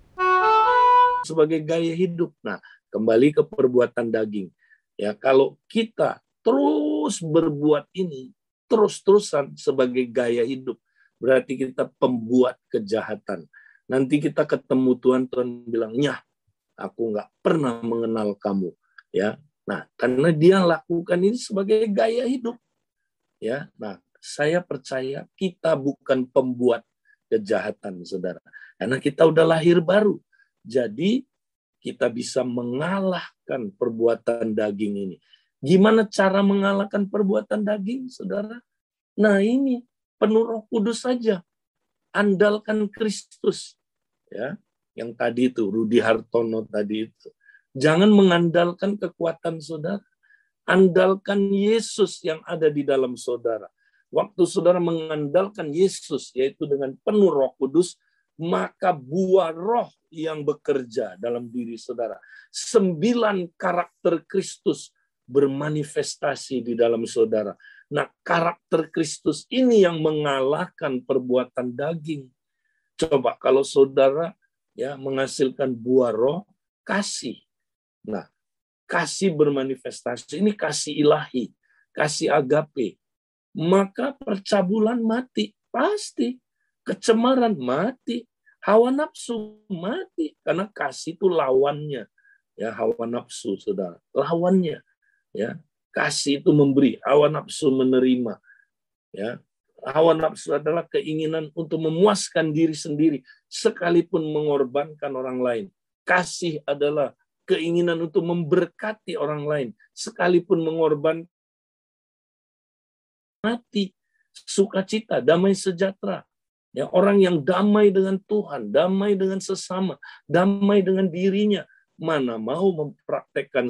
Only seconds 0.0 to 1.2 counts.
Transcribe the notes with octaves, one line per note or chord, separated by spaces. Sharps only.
F#4
A4
B4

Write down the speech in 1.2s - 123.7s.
sebagai gaya hidup. Nah, kembali ke perbuatan daging. Ya, kalau kita terus berbuat ini terus-terusan sebagai gaya hidup, berarti kita pembuat kejahatan. Nanti kita ketemu Tuhan, Tuhan bilang, nyah, aku nggak pernah mengenal kamu ya. Nah karena dia lakukan ini sebagai gaya hidup ya. Nah saya percaya kita bukan pembuat kejahatan saudara karena kita udah lahir baru. Jadi kita bisa mengalahkan perbuatan daging ini. Gimana cara mengalahkan perbuatan daging saudara? Nah ini penuh roh kudus saja. Andalkan Kristus ya yang tadi itu Rudi Hartono tadi itu. Jangan mengandalkan kekuatan saudara. Andalkan Yesus yang ada di dalam saudara. Waktu saudara mengandalkan Yesus, yaitu dengan penuh roh kudus, maka buah roh yang bekerja dalam diri saudara. Sembilan karakter Kristus bermanifestasi di dalam saudara. Nah, karakter Kristus ini yang mengalahkan perbuatan daging. Coba kalau saudara ya menghasilkan buah roh kasih. Nah, kasih bermanifestasi ini kasih ilahi, kasih agape. Maka percabulan mati, pasti. Kecemaran mati, hawa nafsu mati karena kasih itu lawannya. Ya, hawa nafsu Saudara, lawannya. Ya, kasih itu memberi, hawa nafsu menerima. Ya, Hawa nafsu adalah keinginan untuk memuaskan diri sendiri, sekalipun mengorbankan orang lain. Kasih adalah keinginan untuk memberkati orang lain, sekalipun mengorbankan mati, sukacita, damai sejahtera. Ya, orang yang damai dengan Tuhan, damai dengan sesama, damai dengan dirinya, mana mau mempraktekkan